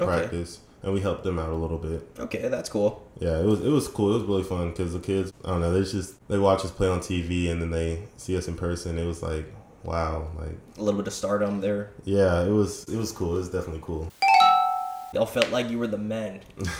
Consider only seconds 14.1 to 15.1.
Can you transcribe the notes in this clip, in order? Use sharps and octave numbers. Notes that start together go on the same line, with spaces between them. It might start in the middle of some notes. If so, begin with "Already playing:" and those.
G5
A5
F#5
E6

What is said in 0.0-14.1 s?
practice, and we helped them out a little bit. Okay, that's cool. Yeah, it was it was cool. It was really fun because the kids, I don't know, they just they watch us play on TV and then they see us in person. It was like, wow, like A little bit of stardom there. yeah, it was it was cool. It was definitely cool.